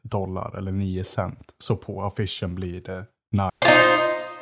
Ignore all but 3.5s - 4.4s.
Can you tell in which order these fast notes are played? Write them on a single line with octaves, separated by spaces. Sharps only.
C5 F4 D#4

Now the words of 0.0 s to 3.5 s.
dollar eller 9 cent. Så på affischen blir det